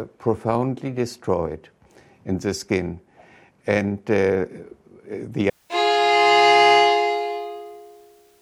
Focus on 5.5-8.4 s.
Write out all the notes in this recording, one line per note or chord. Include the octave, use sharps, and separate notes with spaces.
F4 G#4